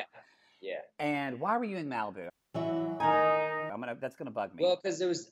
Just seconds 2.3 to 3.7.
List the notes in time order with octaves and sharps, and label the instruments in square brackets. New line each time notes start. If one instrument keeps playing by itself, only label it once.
[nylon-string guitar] E3 F#3 E5
[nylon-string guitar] D#3 G#5 [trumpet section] D#4 D#5 A#5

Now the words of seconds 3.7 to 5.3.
I'm gonna. That's gonna bug me. Well, because it was.